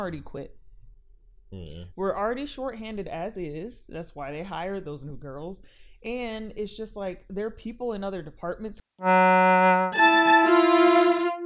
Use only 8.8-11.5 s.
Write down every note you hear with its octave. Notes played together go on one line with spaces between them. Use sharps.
F#3
E4 A5
F4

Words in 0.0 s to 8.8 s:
already quit. Yeah. We're already shorthanded as is. That's why they hired those new girls. And it's just like there are people in other departments